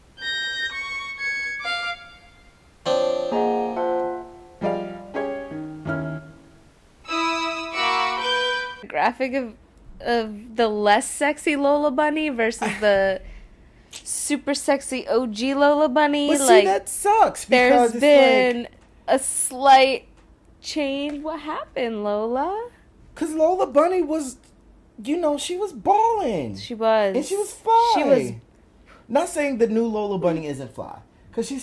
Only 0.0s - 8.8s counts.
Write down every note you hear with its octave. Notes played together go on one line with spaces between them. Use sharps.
G6 A#6
C#6
G#6 C#7
F5 D6
F3 C4 D4 C#5 D5
A#3 G#4 D#5 F#5 G#5 A#5
F4 C5 E5 F#5 A5
F3 G3 G#4 D5 D#5 F5
C#4 G4 G#4 C#5
D#3
D#2 D#3 C#4 E4 F6
E4 D#6 E6
A#3 F#4 B5 C#6 D6 E6
B4 G6 D7